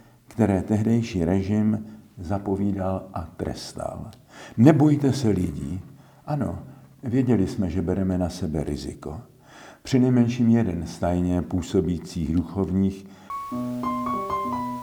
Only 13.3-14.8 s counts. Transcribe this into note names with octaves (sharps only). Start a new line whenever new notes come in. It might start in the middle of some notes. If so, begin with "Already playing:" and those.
Already playing: C#6
B2
B2 C6
C#6
G3
C6
B2
B5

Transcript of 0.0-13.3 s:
které tehdejší režim zapovídal a trestal. Nebojte se lidí. Ano, věděli jsme, že bereme na sebe riziko. Při nejmenším jeden z tajně působících duchovních